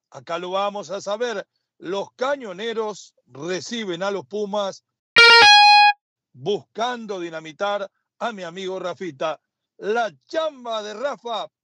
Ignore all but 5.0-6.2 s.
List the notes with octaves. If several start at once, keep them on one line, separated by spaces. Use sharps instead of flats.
A#4
A#4
G#5